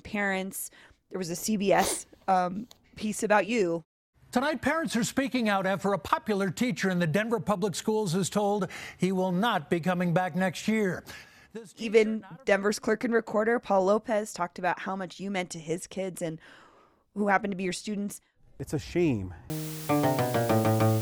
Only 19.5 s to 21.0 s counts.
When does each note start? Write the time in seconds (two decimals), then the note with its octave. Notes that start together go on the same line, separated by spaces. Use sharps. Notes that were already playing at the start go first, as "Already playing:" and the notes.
Already playing: D#3
19.89 D3
20.03 C3
20.18 B2
20.34 A#2
20.49 A2
20.65 A2
20.80 A2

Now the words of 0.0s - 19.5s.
parents. There was a CBS um, piece about you. Tonight, parents are speaking out after a popular teacher in the Denver Public Schools is told he will not be coming back next year. Even Denver's clerk and recorder, Paul Lopez, talked about how much you meant to his kids and who happened to be your students. It's a shame